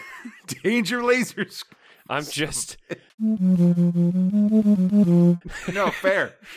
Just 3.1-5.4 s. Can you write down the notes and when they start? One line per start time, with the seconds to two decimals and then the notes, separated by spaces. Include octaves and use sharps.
3.20 A3
3.38 F#3
3.57 F3
3.76 F3
3.93 F3
4.12 F#3
4.31 G#3
4.50 A3
4.63 G#3
4.77 F#3
4.90 G#3
5.05 F3